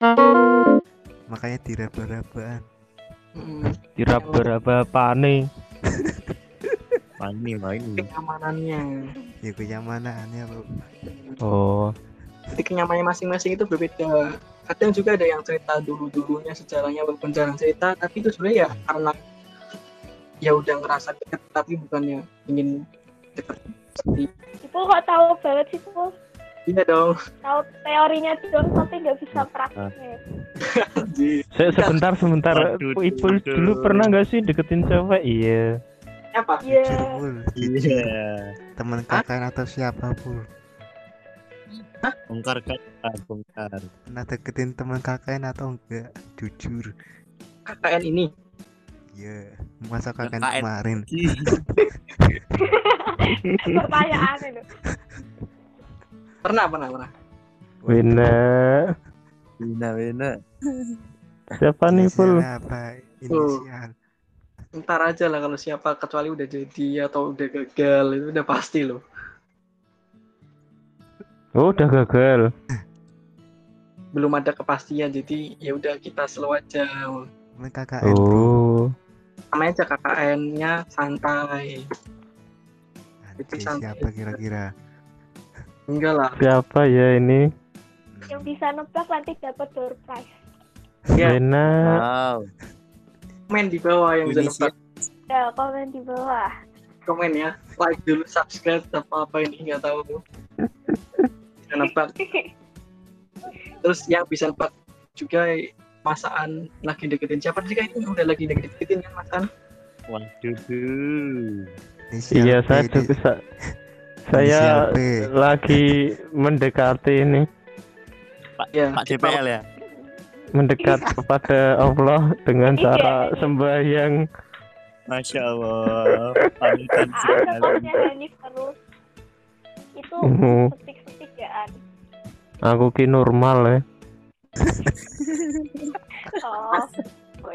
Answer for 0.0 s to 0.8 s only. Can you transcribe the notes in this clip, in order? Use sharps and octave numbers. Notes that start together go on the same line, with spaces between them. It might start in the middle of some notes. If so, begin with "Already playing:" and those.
A#3
B3 C#4 A#4
F4
A3 C4 D4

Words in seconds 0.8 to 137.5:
Makanya diraba-rabaan. Diraba-raba pane. Pani main kenyamanannya. Ya kenyamanannya lo. Oh, jadi kenyamanannya masing-masing itu berbeda. Kadang juga ada yang cerita dulu-dulunya sejarahnya walaupun jarang cerita tapi itu sebenarnya ya karena ya udah ngerasa deket tapi bukannya ingin deket. Ibu kok tahu banget sih Ibu iya dong. Tahu teorinya doang tapi nggak bisa prakteknya. Anjir. Saya sebentar sebentar. Ibu dulu pernah nggak sih deketin cewek? Iya. apa Iya iya Teman kakak atau siapa Pul? bongkar kan bongkar Pernah deketin teman kakak atau enggak? Jujur. KKN ini Iya. Masa kakak KKN. kemarin. pertanyaan itu pernah pernah pernah Wina. Wina Wina Siapa nih? Inisial apa? Inisial. ntar aja lah kalau siapa kecuali udah jadi atau udah gagal itu udah pasti loh Oh, udah gagal. belum ada kepastian jadi ya udah kita slow aja Ini KKN. Oh, namanya aja KKN-nya santai Nanti santai siapa kira-kira? enggak lah siapa ya ini? Yang bisa nebak nanti dapat door prize. ya. Lena. Wow. komen di bawah yang bisa nebak. Ya, komen di bawah. komen ya. Like dulu subscribe apa apa ini nggak tahu. Bisa nebak. Terus yang bisa nebak juga masaan lagi deketin. Siapa sih ini udah lagi deketin kan masaan Waduh. Iya, saya juga saya lagi mendekati ini, ya Pak DPL ya. mendekat kepada Allah dengan Iya. cara sembahyang. Masya Allah. Panutan sekali. Itu setik-setik ya, An. Aku ki normal ya. Oh.